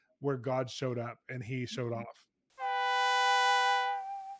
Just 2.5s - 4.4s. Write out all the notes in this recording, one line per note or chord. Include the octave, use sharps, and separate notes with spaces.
B4 G5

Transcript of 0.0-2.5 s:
where God showed up and He showed Mhm. off?